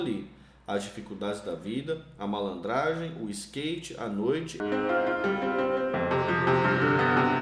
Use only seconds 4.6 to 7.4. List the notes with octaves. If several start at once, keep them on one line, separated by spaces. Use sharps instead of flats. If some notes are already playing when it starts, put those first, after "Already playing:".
Already playing: G#2
C4
F4
F4
G3
C4
C4
C4
F2
C3
F3
C3
G2
D3
B3
C3